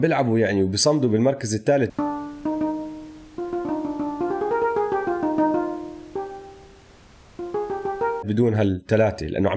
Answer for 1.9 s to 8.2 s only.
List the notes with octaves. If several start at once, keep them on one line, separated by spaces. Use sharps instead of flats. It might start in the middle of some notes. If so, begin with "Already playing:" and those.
D4
D#4
D#4
F4
F4
D4
D#4
D4
D4
F4
G4
G#4
A#4
A#4
G#4
G4
F4
D#4
D#4
F4
G4
F4
G#4
G4
G4
A#4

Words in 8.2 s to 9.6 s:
بدون هالثلاثة لأنه عم